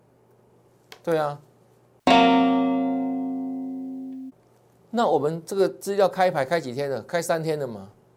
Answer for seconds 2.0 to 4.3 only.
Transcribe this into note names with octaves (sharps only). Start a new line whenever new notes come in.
F#3 A#3 C4